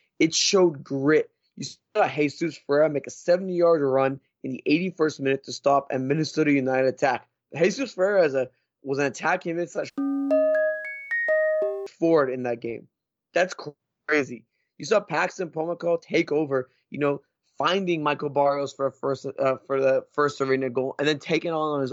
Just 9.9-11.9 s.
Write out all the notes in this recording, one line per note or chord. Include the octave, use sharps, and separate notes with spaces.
C#4
D#5
G#6
C#7
A#6
D#5
G4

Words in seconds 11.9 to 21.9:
forward in that game. That's crazy. You saw Paxton Pomykal take over, you know, finding Michael Barrios for a first uh, for the first arena goal and then taking on on his